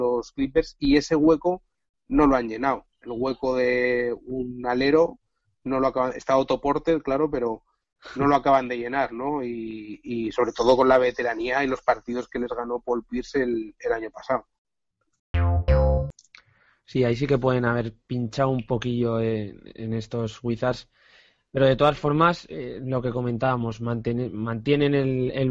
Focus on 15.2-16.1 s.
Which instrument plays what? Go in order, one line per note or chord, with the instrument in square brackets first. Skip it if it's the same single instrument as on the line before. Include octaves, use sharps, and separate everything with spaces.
[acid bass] F2
[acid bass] C#2 [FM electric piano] C#3 C5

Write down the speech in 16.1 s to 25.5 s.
Sí, ahí sí que pueden haber pinchado un poquillo en, estos Wizards. Pero de todas formas, eh, lo que comentábamos, mantienen, el,